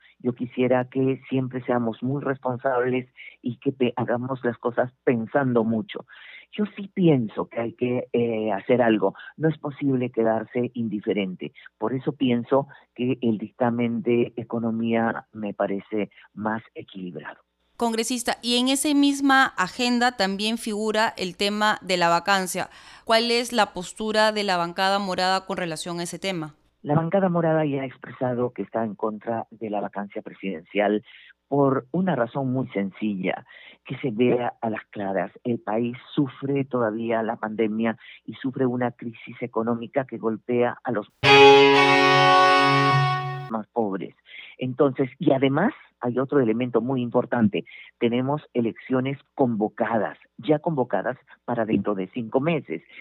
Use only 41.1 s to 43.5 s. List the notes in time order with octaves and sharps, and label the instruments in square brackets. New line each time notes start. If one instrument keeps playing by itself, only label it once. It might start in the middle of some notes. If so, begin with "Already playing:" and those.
[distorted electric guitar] C#3 [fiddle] G#4
[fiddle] F#4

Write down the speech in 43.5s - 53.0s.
más pobres. Entonces, y además hay otro elemento muy importante. Tenemos elecciones convocadas, ya convocadas para dentro de cinco meses.